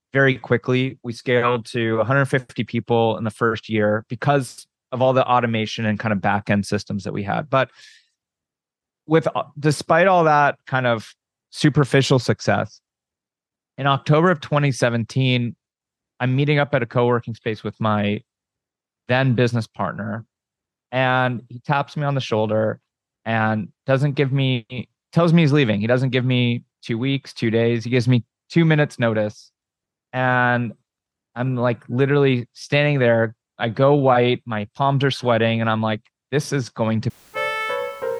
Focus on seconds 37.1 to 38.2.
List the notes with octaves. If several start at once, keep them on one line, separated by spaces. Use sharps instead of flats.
A4 C5 D5
B4 C#5
A#4 C5